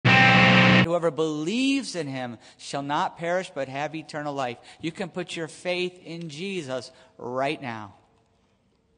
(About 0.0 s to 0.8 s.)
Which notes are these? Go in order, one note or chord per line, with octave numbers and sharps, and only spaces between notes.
B1 C4